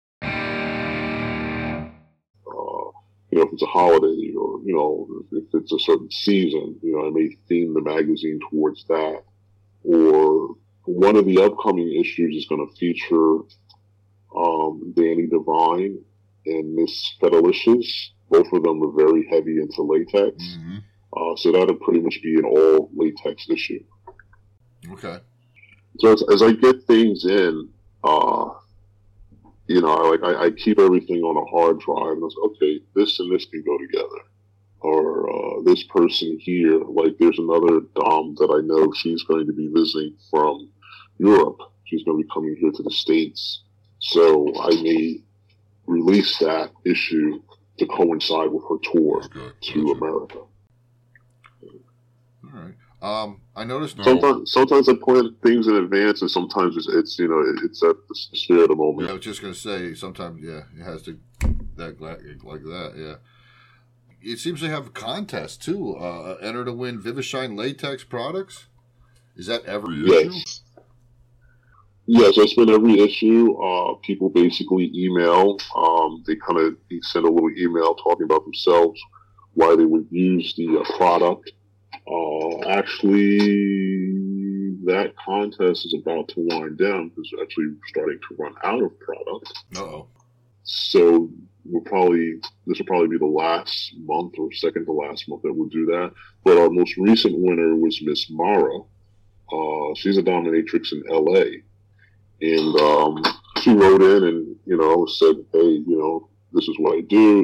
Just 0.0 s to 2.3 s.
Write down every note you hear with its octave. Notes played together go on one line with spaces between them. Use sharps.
D#2 G3